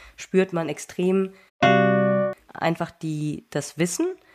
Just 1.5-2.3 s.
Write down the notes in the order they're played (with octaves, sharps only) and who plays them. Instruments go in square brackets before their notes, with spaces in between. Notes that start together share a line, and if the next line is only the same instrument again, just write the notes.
[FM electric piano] C3 G3 [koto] F#4 [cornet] D5 [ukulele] F5